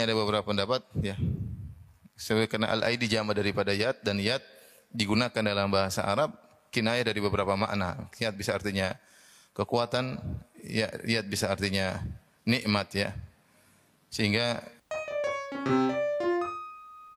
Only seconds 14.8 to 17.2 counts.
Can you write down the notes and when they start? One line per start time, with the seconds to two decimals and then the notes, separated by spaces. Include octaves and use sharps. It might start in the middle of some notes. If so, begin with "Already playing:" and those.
14.91 D#5
15.08 D5
15.24 C#5
15.52 C#4
15.66 C3
15.89 D5
16.20 F4
16.41 D#6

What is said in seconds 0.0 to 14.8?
ada beberapa pendapat ya. Sebab karena al aidi jamak daripada yad dan yad digunakan dalam bahasa Arab kinayah dari beberapa makna. Yad bisa artinya kekuatan ya yad bisa artinya nikmat ya. Sehingga